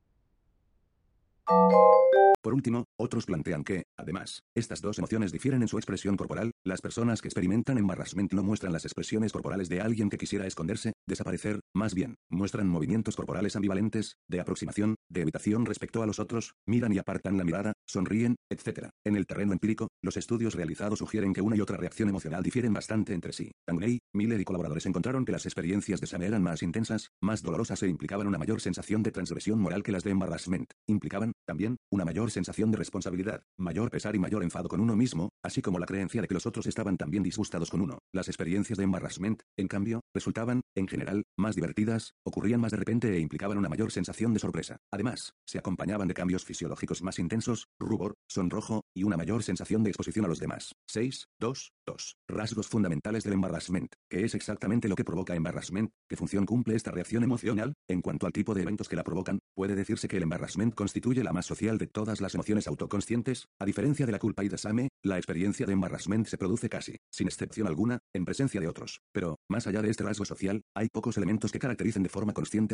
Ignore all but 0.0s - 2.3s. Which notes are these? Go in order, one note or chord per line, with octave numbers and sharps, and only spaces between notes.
F#3 B4 E5 A5 D6
B4 C5 D#5 G#5 C6
C5
G4 D5 G5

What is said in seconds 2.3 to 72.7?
Por último, otros plantean que, además, estas dos emociones difieren en su expresión corporal, las personas que experimentan embarrassment no muestran las expresiones corporales de alguien que quisiera esconderse, desaparecer, más bien, muestran movimientos corporales ambivalentes, de aproximación, de evitación respecto a los otros, miran y apartan la mirada, sonríen, etc. En el terreno empírico, los estudios realizados sugieren que una y otra reacción emocional difieren bastante entre sí. Tangley, Miller y colaboradores encontraron que las experiencias de Sam eran más intensas, más dolorosas e implicaban una mayor sensación de transgresión moral que las de embarrassment. Implicaban, también, una mayor sensación de responsabilidad, mayor pesar y mayor enfado con uno mismo, así como la creencia de que los otros estaban también disgustados con uno. Las experiencias de embarrassment, en cambio, resultaban, en general, más divertidas, ocurrían más de repente e implicaban una mayor sensación de sorpresa. Además, se acompañaban de cambios fisiológicos más intensos, rubor, sonrojo, y una mayor sensación de exposición a los demás. 6, 2, 2. Rasgos fundamentales del embarrassment, que es exactamente lo que provoca embarrassment, qué función cumple esta reacción emocional, en cuanto al tipo de eventos que la provocan, puede decirse que el embarrassment constituye la más social de todas las emociones autoconscientes, a diferencia de la culpa y de Same, la experiencia de embarrassment se produce casi, sin excepción alguna, en presencia de otros. Pero, más allá de este rasgo social, hay pocos elementos que caractericen de forma consciente